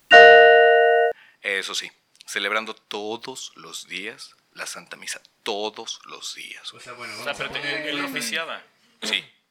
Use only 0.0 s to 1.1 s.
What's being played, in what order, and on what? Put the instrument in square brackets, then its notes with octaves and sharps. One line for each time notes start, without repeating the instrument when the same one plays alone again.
[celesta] A#4 D#5 F5 F#6 A#6 F7